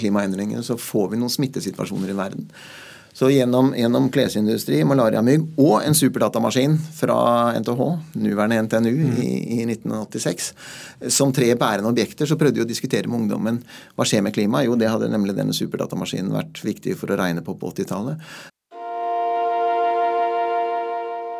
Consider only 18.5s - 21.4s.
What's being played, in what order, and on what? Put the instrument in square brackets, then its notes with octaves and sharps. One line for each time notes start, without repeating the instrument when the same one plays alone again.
[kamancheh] F4 A#4